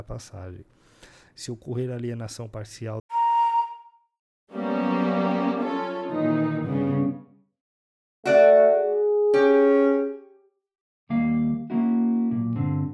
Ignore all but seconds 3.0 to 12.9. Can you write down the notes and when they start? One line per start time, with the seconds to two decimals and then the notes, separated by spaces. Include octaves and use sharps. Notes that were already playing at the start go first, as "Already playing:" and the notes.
3.11 A#5
4.52 F#3 G3 A#3 B3 C#4 G4
5.58 C#4 F4 A4 C#5
6.08 A#2 D#3 E3 D#4
6.65 G2 C#3 G3 B3
8.25 A3 F#4 D5
8.74 G#4
9.34 C#4 G4
11.09 D#2 D#3 G3 A#3 F5
11.70 A#3 C#4 E4 F#4
12.31 B1 A#2
12.56 G2 D3 C4